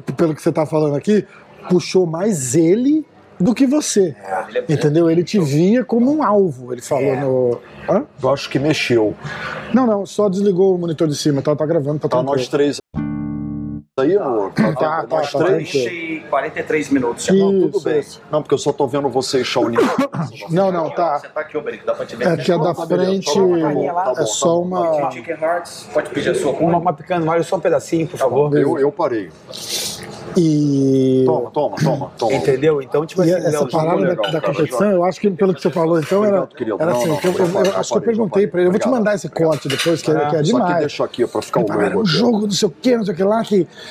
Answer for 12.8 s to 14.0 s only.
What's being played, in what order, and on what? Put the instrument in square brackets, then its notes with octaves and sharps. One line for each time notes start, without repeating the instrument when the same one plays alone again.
[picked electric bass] E1 D#3 A3 D4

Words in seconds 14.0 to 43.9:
aí, amor? Tá, tá, tá, nós tá, três. Deixei 43 minutos. Isso. Não, tudo bem. Não, porque eu só tô vendo você e Shaolin. não, não, tá. Você tá aqui, Oberico, dá pra te ver. É que a da frente é só uma. Chicken Hearts, pode pedir a sua Uma, uma pequena, Mário, só um pedacinho, por favor. Eu, eu parei. E. Toma, toma, toma, toma. Entendeu? Então, tipo e assim, essa parada legal, da, da competição, eu acho que pelo que você falou, então, era, era assim, eu, eu, eu, acho que eu perguntei pra ele, eu vou te mandar esse corte depois, que, é, que é demais. Só que deixa aqui pra ficar o Era um jogo, não sei o que, não sei o que lá, que